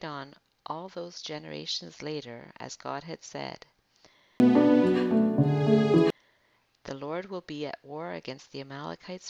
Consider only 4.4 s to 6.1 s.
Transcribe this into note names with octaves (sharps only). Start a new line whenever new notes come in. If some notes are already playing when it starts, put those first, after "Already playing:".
Already playing: B2 A3 B3
D4
F#3
A3
D3 G#4
A3
E3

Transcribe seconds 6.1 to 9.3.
The Lord will be at war against the Amalekites